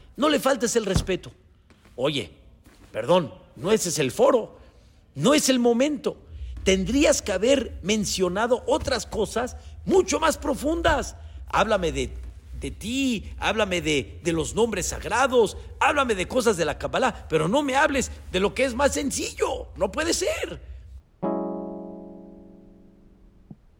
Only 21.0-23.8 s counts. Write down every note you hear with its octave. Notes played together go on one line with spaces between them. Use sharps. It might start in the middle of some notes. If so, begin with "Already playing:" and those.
F#3 G#3 C#4 E4 D#5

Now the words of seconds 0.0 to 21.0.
no le faltes el respeto. Oye, perdón, no ese es el foro, no es el momento. Tendrías que haber mencionado otras cosas mucho más profundas. Háblame de de ti, háblame de, de, los nombres sagrados, háblame de cosas de la Kabbalah, pero no me hables de lo que es más sencillo, no puede ser.